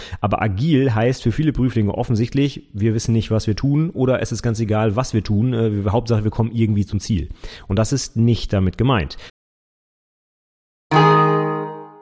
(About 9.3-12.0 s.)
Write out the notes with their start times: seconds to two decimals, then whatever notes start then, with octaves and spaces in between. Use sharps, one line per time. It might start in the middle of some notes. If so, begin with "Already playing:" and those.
10.91 D#3 G#3 G#4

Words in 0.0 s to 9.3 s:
Aber agil heißt für viele Prüflinge offensichtlich, wir wissen nicht, was wir tun, oder es ist ganz egal, was wir tun. Äh, Hauptsache, wir kommen irgendwie zum Ziel. Und das ist nicht damit gemeint.